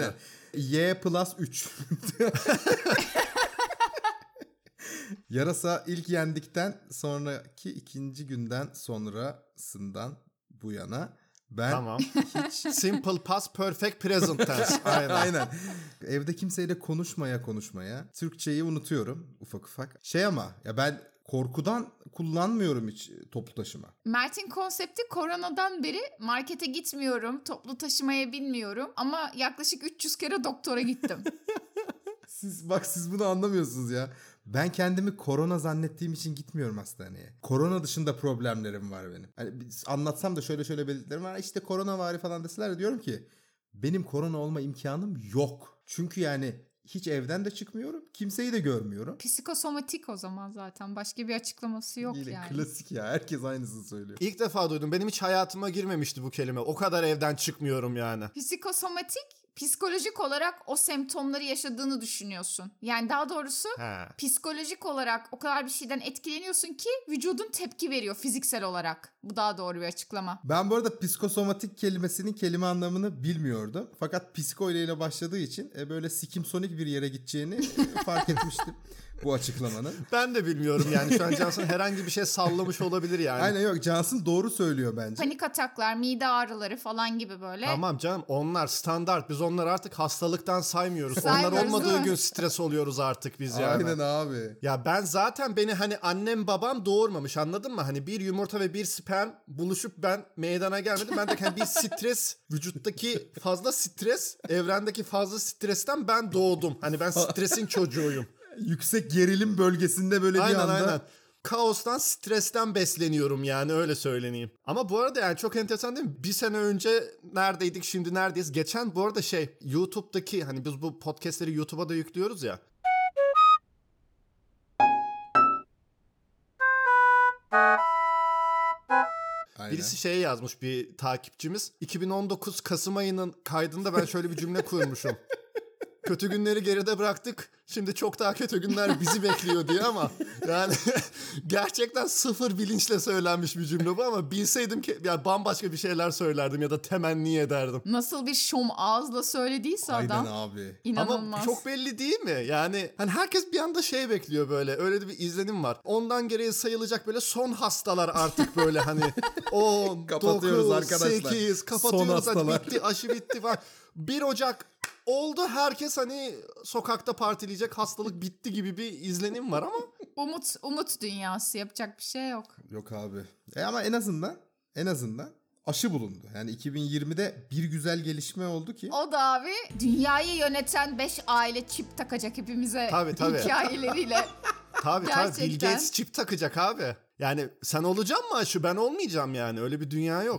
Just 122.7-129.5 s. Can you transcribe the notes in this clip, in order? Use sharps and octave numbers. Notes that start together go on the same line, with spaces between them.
F#5
C#5
D#6
G#5
E6
C5
B4
A3 D#5 F#5 G#5
E5 B5
C4 B4 G#5
E5